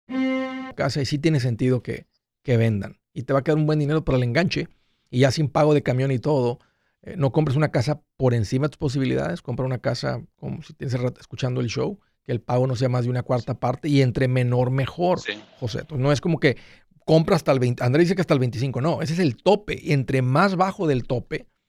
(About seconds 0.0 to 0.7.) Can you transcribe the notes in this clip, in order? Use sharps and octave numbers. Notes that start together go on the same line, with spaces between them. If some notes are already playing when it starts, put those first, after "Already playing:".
C4